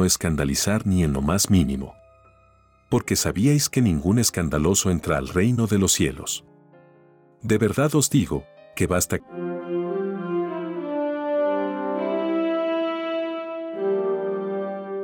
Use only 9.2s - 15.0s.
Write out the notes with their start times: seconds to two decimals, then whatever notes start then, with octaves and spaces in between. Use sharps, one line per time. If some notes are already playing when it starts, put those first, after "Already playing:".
Already playing: C4
9.29 F3 F4
9.59 F3 F4
9.89 G3 G4
10.18 F3 F4
10.49 E4
10.78 D4
11.37 G3 C4
11.96 E4
13.73 F3 G3 A#3 D4 G4
14.03 G3 G4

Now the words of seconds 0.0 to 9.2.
escandalizar ni en lo más mínimo. Porque sabíais que ningún escandaloso entra al reino de los cielos. De verdad os digo que basta